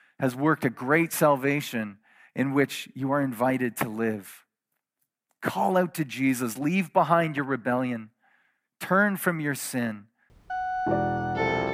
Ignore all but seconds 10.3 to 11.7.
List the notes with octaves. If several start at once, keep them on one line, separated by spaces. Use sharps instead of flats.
F#5
E1 F#4 D5
C2 F3 A4